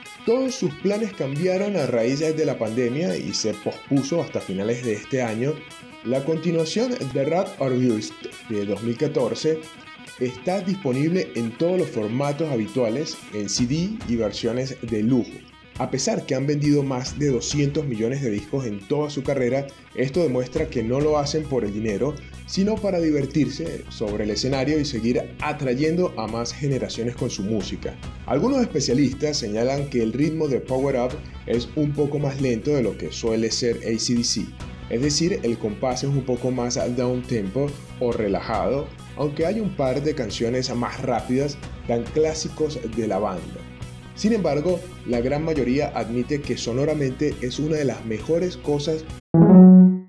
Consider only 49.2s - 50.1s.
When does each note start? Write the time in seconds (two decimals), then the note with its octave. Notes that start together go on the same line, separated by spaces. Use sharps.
49.34 E3
49.42 G#3
49.49 F#3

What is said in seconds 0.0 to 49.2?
todos sus planes cambiaron a raíz de la pandemia y se pospuso hasta finales de este año. La continuación de Rat August de 2014 está disponible en todos los formatos habituales, en CD y versiones de lujo. A pesar que han vendido más de 200 millones de discos en toda su carrera, esto demuestra que no lo hacen por el dinero, sino para divertirse sobre el escenario y seguir atrayendo a más generaciones con su música. Algunos especialistas señalan que el ritmo de Power Up es un poco más lento de lo que suele ser ACDC, es decir, el compás es un poco más down tempo o relajado, aunque hay un par de canciones más rápidas tan clásicos de la banda. Sin embargo, la gran mayoría admite que sonoramente es una de las mejores cosas